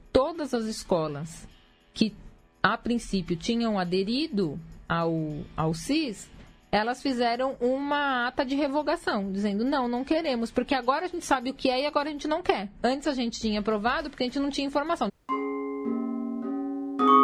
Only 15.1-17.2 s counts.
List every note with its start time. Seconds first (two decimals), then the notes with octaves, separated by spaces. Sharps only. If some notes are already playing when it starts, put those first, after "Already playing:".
15.29 C#4 G#4 C6
15.85 A#3 C#4 G4
16.42 C#4 G4
16.99 C4 D#4 G#4 D#6
17.08 C#6